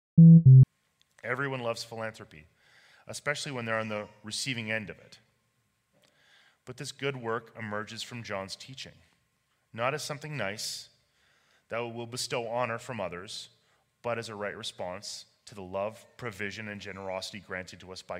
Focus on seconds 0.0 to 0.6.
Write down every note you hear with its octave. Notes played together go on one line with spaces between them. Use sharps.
E3
C3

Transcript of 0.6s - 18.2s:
Everyone loves philanthropy, especially when they're on the receiving end of it. But this good work emerges from John's teaching, not as something nice that will bestow honor from others, but as a right response to the love, provision, and generosity granted to us by